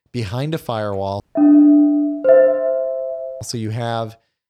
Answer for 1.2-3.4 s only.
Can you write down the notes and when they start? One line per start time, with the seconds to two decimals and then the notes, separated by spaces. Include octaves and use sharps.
1.35 D4 E5
2.24 C5 E5